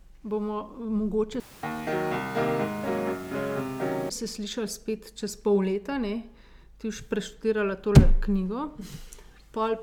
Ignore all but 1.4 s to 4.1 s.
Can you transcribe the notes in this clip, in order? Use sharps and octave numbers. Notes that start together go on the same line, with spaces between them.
D#2
D#3 F#3
C2
C3 D#3 A#3
G#2
F#3 A#3 C#4
F#2
C#3 G#3 C#4
C3
D#3 F#3 C#4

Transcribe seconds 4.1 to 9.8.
se slišali spet čez pol leta. Ne? Ti už preštudirala tole knjigo. Pol